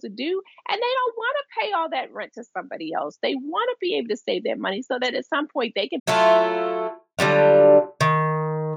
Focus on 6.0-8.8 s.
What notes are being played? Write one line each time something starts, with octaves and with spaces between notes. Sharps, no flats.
F#3 A3 E4 F4
D3 F#3 G3 F4
D#3